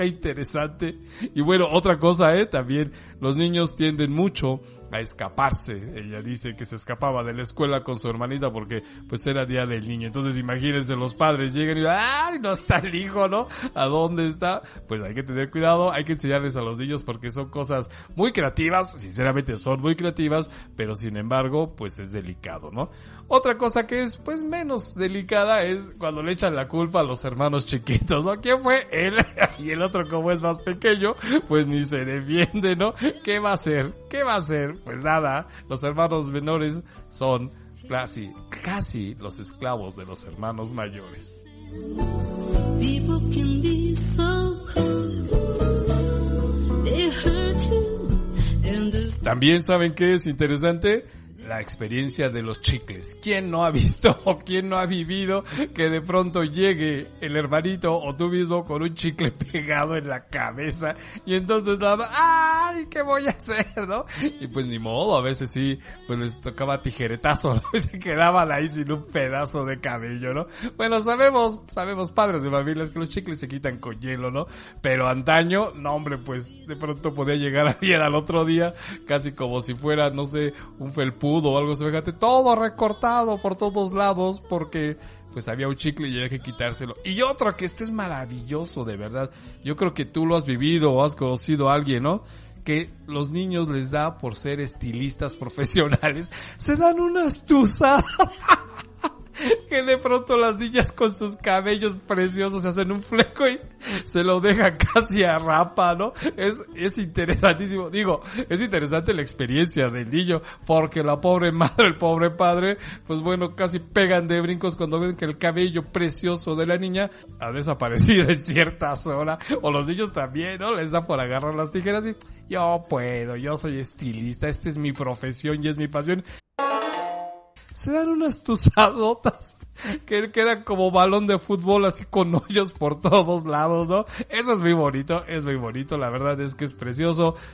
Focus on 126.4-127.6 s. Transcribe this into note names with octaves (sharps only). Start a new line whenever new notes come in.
C#4
A3
D#4
F3